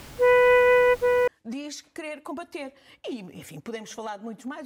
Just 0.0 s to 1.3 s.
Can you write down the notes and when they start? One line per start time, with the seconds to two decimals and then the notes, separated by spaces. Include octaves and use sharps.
0.19 B4
1.01 B4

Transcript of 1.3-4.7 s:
diz querer combater. E, enfim, podemos falar de muitos mais.